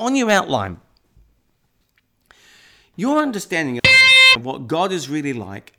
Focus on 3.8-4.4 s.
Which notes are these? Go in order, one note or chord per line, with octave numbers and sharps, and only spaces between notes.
C5